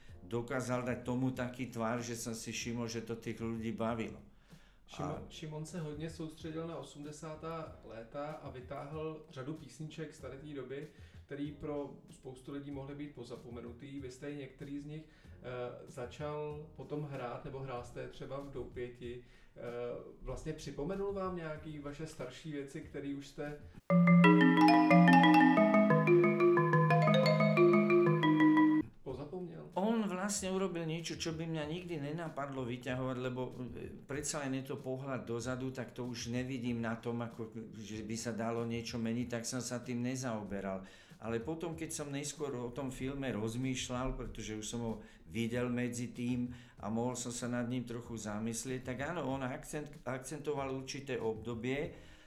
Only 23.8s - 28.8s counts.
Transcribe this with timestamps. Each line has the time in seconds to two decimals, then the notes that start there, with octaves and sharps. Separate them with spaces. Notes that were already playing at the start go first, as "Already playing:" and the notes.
23.90 F3
24.07 F3
24.24 D#4 G#4
24.41 C4
24.57 D#4 G#5
24.68 F5
24.74 D#4
24.91 F3 F5
25.08 C4
25.13 G#5
25.24 D#4
25.34 G#5
25.41 C4
25.57 G#3
25.74 G#3
25.90 D#3
26.07 F4
26.24 G#3
26.40 F4
26.57 D#3
26.73 D#3
26.90 D#3 F5
27.02 D#5
27.07 G#3
27.14 C5
27.23 D#3 D#5
27.40 G#3
27.57 F4
27.73 G#3
27.90 F4
28.06 D#3
28.23 D#4
28.40 D#4
28.57 D#4